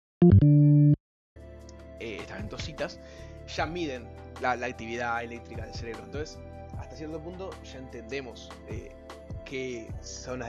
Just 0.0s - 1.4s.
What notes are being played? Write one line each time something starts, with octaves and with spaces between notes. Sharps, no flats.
F3
G2
D3